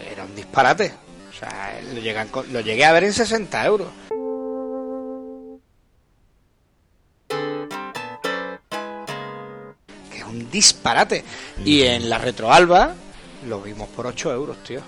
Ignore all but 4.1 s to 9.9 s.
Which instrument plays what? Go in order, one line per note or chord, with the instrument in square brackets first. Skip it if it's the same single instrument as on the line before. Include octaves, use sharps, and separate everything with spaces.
[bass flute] C4 [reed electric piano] A4
[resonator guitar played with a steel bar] D3 C4 G#4 A4 B4
G3 A#3 C4
A#2 B3 A5
F#3 C#4 A4 B4 C5 D5
G#3 E4 B4 G#5
C#3 G#3 A#3 B3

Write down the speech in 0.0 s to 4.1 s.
era un disparate. O sea, lo, lo llegué a ver en 60 euros